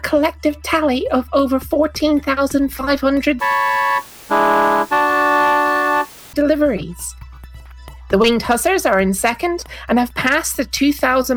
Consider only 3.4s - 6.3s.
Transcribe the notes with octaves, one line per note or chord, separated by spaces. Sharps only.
C#5 A5 B5 C#6
G#3 D4 E4
D4 F#4 A5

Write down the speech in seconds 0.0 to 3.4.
collective tally of over 14,500